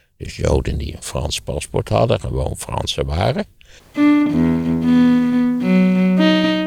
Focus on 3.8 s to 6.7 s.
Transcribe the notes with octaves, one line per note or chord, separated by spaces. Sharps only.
D4
E2
B3
F#3
D#4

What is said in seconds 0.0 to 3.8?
dus Joden die een Frans paspoort hadden, gewoon Fransen waren.